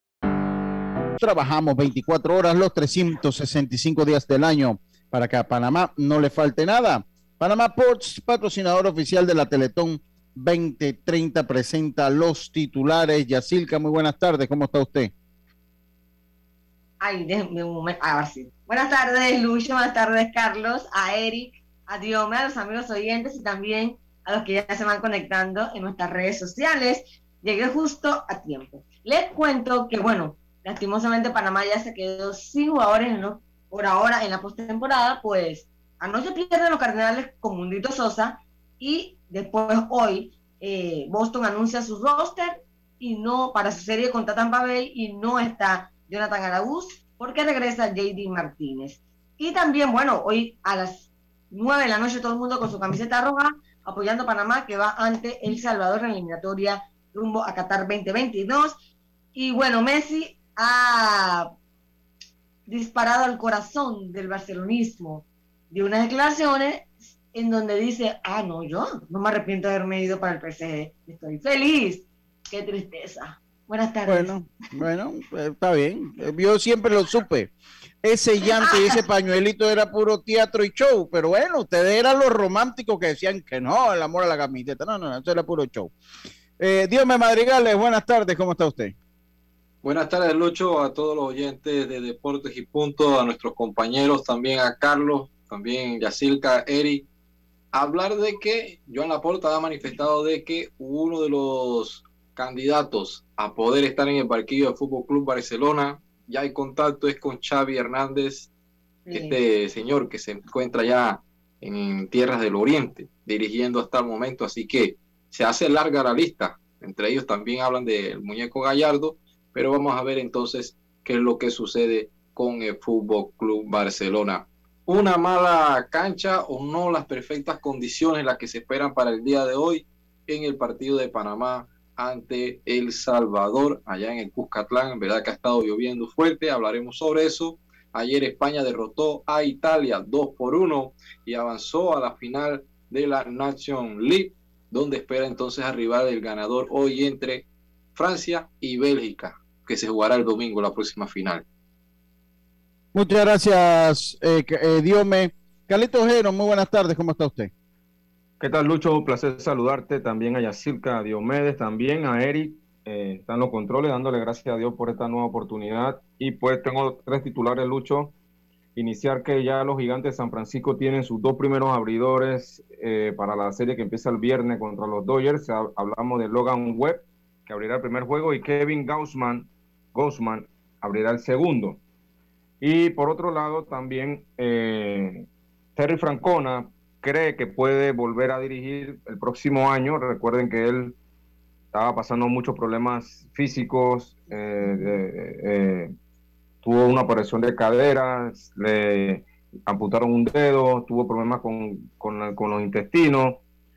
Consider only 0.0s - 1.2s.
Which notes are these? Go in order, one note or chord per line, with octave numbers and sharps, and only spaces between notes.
G1 G2 D3
C3 E3 B3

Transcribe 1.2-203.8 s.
Trabajamos 24 horas los 365 días del año para que a Panamá no le falte nada. Panama Ports, patrocinador oficial de la Teletón 2030, presenta los titulares. Yacilca, muy buenas tardes. ¿Cómo está usted? Ay, déjeme un momento. Ah, sí. Buenas tardes, Lucho. Buenas tardes, Carlos. A Eric, a Diome, a los amigos oyentes y también a los que ya se van conectando en nuestras redes sociales llegué justo a tiempo. Les cuento que, bueno, lastimosamente Panamá ya se quedó sin jugadores ¿no? por ahora en la postemporada, pues anoche pierden los Cardenales con Mundito Sosa y después hoy eh, Boston anuncia su roster y no para su serie contra Tampa Bay y no está Jonathan Araúz porque regresa JD Martínez. Y también, bueno, hoy a las 9 de la noche todo el mundo con su camiseta roja apoyando Panamá que va ante El Salvador en la eliminatoria rumbo a Qatar 2022. Y bueno, Messi ha disparado al corazón del barcelonismo de unas declaraciones en donde dice, ah, no, yo no me arrepiento de haberme ido para el PSG, estoy feliz, qué tristeza. Buenas tardes. Bueno, bueno, está bien, yo siempre lo supe. Ese llanto y ese pañuelito era puro teatro y show, pero bueno, ustedes eran los románticos que decían que no, el amor a la camiseta, no, no, no, eso era puro show. Eh, Dios Madrigales, buenas tardes, ¿cómo está usted? Buenas tardes, Lucho, a todos los oyentes de Deportes y Punto, a nuestros compañeros, también a Carlos, también Yacilca, Eric. Hablar de que Joan Laporta ha manifestado de que uno de los candidatos a poder estar en el barquillo del Fútbol Club Barcelona, ya hay contacto, es con Xavi Hernández, este señor que se encuentra ya en tierras del Oriente, dirigiendo hasta el momento, así que se hace larga la lista. Entre ellos también hablan del muñeco Gallardo, pero vamos a ver entonces qué es lo que sucede con el Fútbol Club Barcelona. Una mala cancha o no las perfectas condiciones las que se esperan para el día de hoy en el partido de Panamá ante El Salvador, allá en el Cuscatlán. verdad que ha estado lloviendo fuerte, hablaremos sobre eso. Ayer España derrotó a Italia 2 por 1 y avanzó a la final de la Nation League donde espera entonces arribar el ganador hoy entre Francia y Bélgica, que se jugará el domingo la próxima final. Muchas gracias, eh, eh Diome. Carlitos Ojero, muy buenas tardes, ¿cómo está usted? ¿Qué tal, Lucho? Un placer saludarte. También a Yacirca, a Diomedes, también a Eric. Eh, están los controles, dándole gracias a Dios por esta nueva oportunidad. Y pues tengo tres titulares, Lucho. Iniciar que ya los gigantes de San Francisco tienen sus dos primeros abridores eh, para la serie que empieza el viernes contra los Dodgers. Hablamos de Logan Webb, que abrirá el primer juego, y Kevin Gaussman, Gaussman abrirá el segundo. Y por otro lado, también eh, Terry Francona cree que puede volver a dirigir el próximo año. Recuerden que él estaba pasando muchos problemas físicos, eh, tuvo una operación de caderas, le amputaron un dedo, tuvo problemas con, los intestinos,